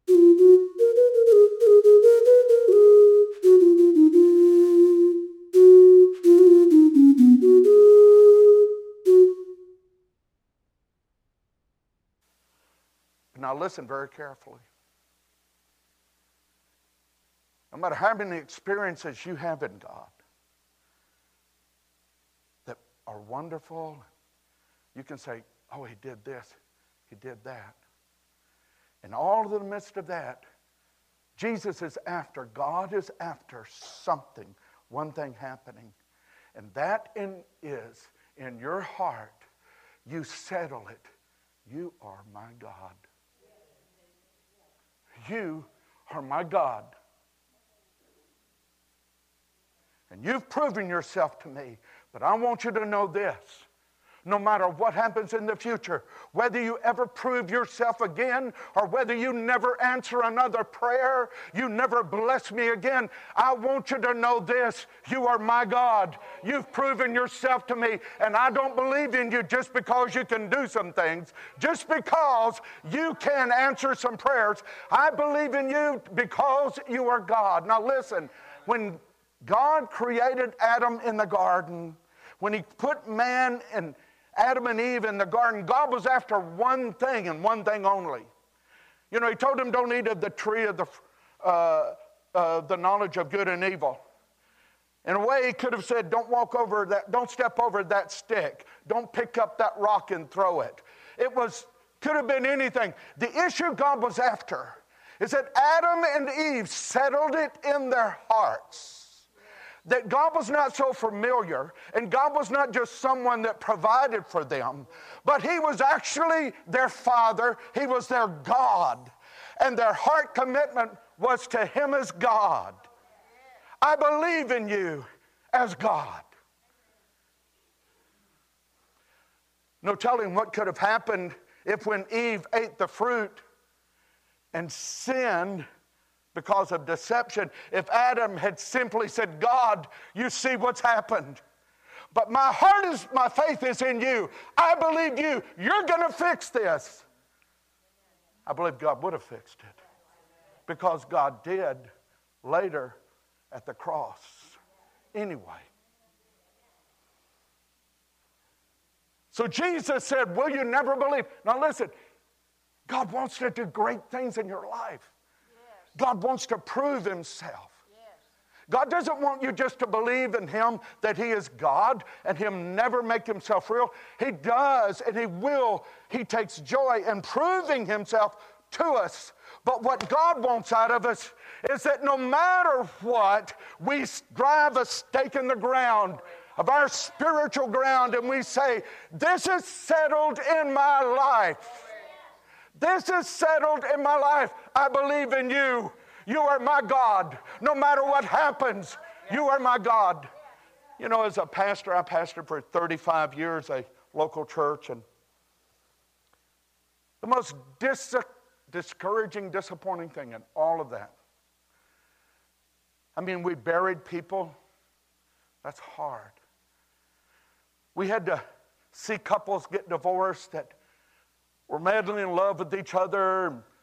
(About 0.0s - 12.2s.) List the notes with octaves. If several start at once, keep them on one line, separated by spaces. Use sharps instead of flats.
F#4
F4
F#4
A#4
B4
A#4
A#4
G#4
A#4
G#4
G#4
A#4
B4
A#4
F#4
G#4
F#4
F4
F4
D#4
F4
F#4
F4
F#4
F4
D#4
C#4
B3
F#4
G#4
F#4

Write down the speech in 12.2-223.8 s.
Now, listen very carefully. No matter how many experiences you have in God, that are wonderful. You can say, oh, he did this, he did that. In all of the midst of that, Jesus is after, God is after something, one thing happening. And that in, is in your heart, you settle it. You are my God. You are my God. And you've proven yourself to me. But I want you to know this no matter what happens in the future, whether you ever prove yourself again or whether you never answer another prayer, you never bless me again, I want you to know this you are my God. You've proven yourself to me, and I don't believe in you just because you can do some things, just because you can answer some prayers. I believe in you because you are God. Now, listen, when God created Adam in the garden, when he put man and Adam and Eve in the garden, God was after one thing and one thing only. You know, he told them, don't eat of the tree of the, uh, uh, the knowledge of good and evil. In a way, he could have said, don't walk over that, don't step over that stick. Don't pick up that rock and throw it. It was, could have been anything. The issue God was after is that Adam and Eve settled it in their hearts that God was not so familiar, and God was not just someone that provided for them, but He was actually their Father, He was their God, and their heart commitment was to Him as God. I believe in you as God. No telling what could have happened if, when Eve ate the fruit and sinned, because of deception. If Adam had simply said, God, you see what's happened. But my heart is, my faith is in you. I believe you. You're going to fix this. I believe God would have fixed it. Because God did later at the cross. Anyway. So Jesus said, Will you never believe? Now listen, God wants to do great things in your life. God wants to prove himself. God doesn't want you just to believe in Him that He is God and Him never make Himself real. He does and He will. He takes joy in proving Himself to us. But what God wants out of us is that no matter what, we drive a stake in the ground of our spiritual ground and we say, This is settled in my life. This is settled in my life. I believe in you. You are my God. No matter what happens, you are my God. You know, as a pastor, I pastored for 35 years a local church, and the most dis- discouraging, disappointing thing in all of that. I mean, we buried people. That's hard. We had to see couples get divorced that were madly in love with each other.